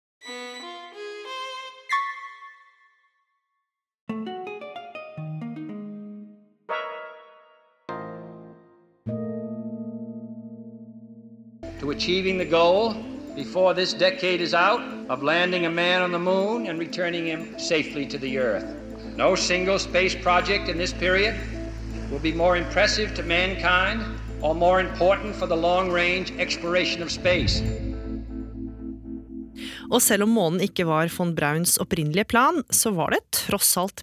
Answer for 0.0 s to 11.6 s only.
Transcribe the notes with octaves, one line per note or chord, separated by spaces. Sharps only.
B3 B6
F4
G#4
C5
C#6 A6 B6 C7
A3
F#4
G#4
D5
F5
D#5
D#3
A#3
D#4
G#3
A#4 B4 C#5 D#5 E5 A#5
A1 F4 A#4 C5 D#5
A#2 A3 A#3 D#5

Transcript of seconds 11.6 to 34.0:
to achieving the goal before this decade is out of landing a man on the moon and returning him safely to the earth. No single space project in this period will be more impressive to mankind or more important for the long range exploration of space. Og selv om månen ikke var von Brauns opprinnelige plan, så var det tross alt